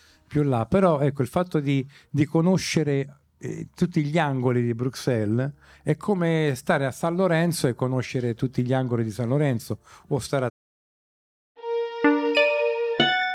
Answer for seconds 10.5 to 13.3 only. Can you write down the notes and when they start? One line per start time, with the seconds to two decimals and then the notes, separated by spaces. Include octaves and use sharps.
11.60 A#4
12.04 D4
12.35 D5 D#7
13.00 F#5 A6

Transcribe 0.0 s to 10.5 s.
più là. Però ecco, il fatto di, di conoscere eh, tutti gli angoli di Bruxelles è come stare a San Lorenzo e conoscere tutti gli angoli di San Lorenzo, o stare a